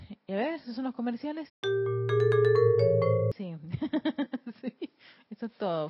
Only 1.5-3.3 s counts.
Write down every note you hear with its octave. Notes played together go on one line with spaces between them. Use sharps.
A#2 G4
A#2
A#2 G#4
A4
A#2 G#4
A4
A2 A#4
E3 C#5
A2 C5